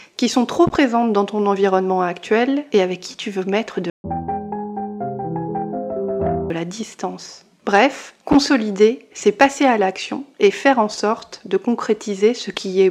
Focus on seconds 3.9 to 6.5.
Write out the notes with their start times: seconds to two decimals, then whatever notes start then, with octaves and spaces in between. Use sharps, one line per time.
4.04 E2
4.10 G5
4.28 G#3 G5
4.52 G#3 G#5
4.76 G#3 G5
5.00 C3 F5
5.19 G5
5.24 E3
5.36 G#5
5.48 G#3
5.55 G5
5.72 C4 F5
5.90 E5
5.96 G3
6.08 E5
6.20 E2 E5
6.26 F5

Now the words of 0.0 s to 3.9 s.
qui sont trop présentes dans ton environnement actuel et avec qui tu veux mettre de